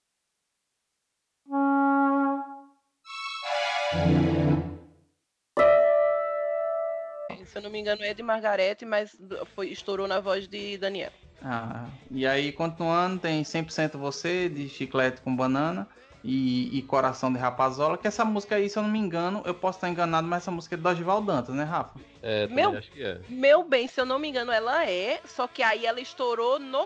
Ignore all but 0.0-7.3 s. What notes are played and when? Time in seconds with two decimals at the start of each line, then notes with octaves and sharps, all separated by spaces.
1.48 C#4
3.03 C#6 E6
3.41 D5 F5 F#5 G#5 B5
3.90 F2 D3 E3
5.57 D5 E5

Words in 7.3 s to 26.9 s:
É, se eu não me engano, é de Margarete, mas foi, estourou na voz de Daniela. Ah, e aí, continuando, tem 100% Você, de Chiclete com Banana. E, e Coração de Rapazola, que essa música aí, se eu não me engano, eu posso estar enganado, mas essa música é do Dorival Dantas, né, Rafa? É, Meu- acho que é. Meu bem, se eu não me engano, ela é, só que aí ela estourou no